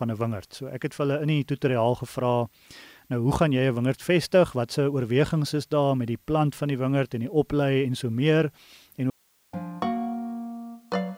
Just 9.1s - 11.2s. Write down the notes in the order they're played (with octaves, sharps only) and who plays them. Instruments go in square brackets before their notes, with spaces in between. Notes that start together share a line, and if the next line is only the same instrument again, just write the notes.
[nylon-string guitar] F3 D4 G#5
[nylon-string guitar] A#3 [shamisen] F#4
[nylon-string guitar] F#3 [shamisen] B4 D5 F5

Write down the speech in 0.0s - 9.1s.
van 'n wingerd. So ek het vir hulle in die tutoriaal gevra, nou hoe gaan jy 'n wingerd vestig? Wat se oorwegings is daar met die plant van die wingerd en die oplei en so meer en